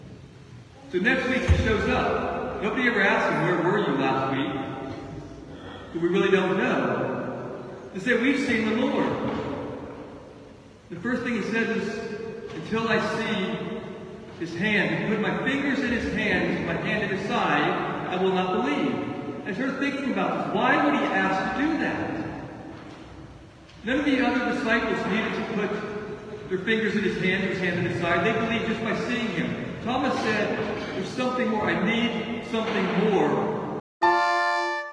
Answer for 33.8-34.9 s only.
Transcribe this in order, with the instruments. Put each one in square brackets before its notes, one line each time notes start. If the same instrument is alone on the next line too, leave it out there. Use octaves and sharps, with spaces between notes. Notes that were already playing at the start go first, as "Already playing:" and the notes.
[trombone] F4 [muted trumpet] D5 [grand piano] A5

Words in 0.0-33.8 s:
So next week he shows up. Nobody ever asked him, Where were you last week? But we really don't know. They say, We've seen the Lord. The first thing he says is, until I see his hand, and put my fingers in his hand, my hand in his side, I will not believe. I started thinking about this. Why would he ask to do that? None of the other disciples needed to put their fingers in his hand, his hand in his side. They believed just by seeing him. Thomas said, There's something more. I need something more.